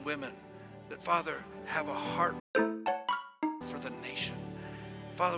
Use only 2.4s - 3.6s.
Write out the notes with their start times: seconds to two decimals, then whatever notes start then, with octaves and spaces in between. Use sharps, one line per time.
2.55 A3 E4 A4 C5
2.86 C#5 F#5 A5
3.09 B5 C#6 F6
3.43 D#4